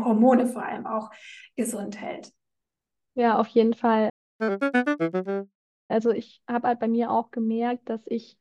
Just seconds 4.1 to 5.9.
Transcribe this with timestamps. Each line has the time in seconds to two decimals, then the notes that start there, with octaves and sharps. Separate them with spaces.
4.41 A3
4.49 G3
4.61 C#4
4.74 B3
4.87 D4
5.00 E3
5.14 F#3
5.27 G3